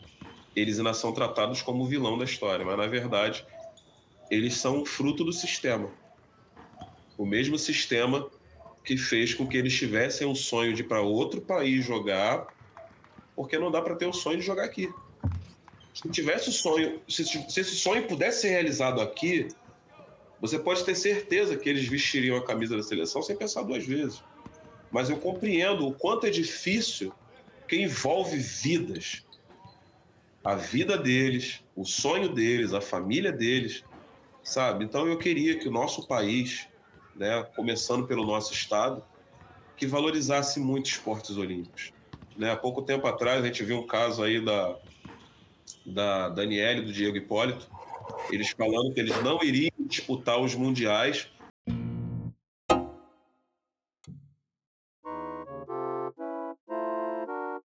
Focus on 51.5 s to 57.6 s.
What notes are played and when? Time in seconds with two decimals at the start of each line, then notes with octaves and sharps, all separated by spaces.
51.67 E1 A#2 F3 A#3
52.70 C4 D#4 F4 C5 D#5 G#5
55.05 E2 D#4 B4 A#5 C6 C#6
55.46 D#2 C#3 C#5
55.69 C3 F4 G4 A4
56.19 C#4 E4 B4
56.70 A3 E4 F4 C5 A#5
57.27 D4 F#4 A#4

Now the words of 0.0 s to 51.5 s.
eles ainda são tratados como vilão da história, mas na verdade, eles são fruto do sistema. O mesmo sistema que fez com que eles tivessem um sonho de ir para outro país jogar, porque não dá para ter o sonho de jogar aqui. Se tivesse o sonho, se, se esse sonho pudesse ser realizado aqui, você pode ter certeza que eles vestiriam a camisa da seleção sem pensar duas vezes mas eu compreendo o quanto é difícil que envolve vidas. A vida deles, o sonho deles, a família deles, sabe? Então eu queria que o nosso país, né, começando pelo nosso estado, que valorizasse muito esportes olímpicos. Né? Há pouco tempo atrás a gente viu um caso aí da, da Daniele, do Diego Hipólito, eles falando que eles não iriam disputar os mundiais